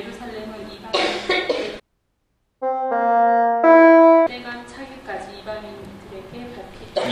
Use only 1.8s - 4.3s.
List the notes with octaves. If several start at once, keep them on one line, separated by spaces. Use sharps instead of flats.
C4
A#3
E4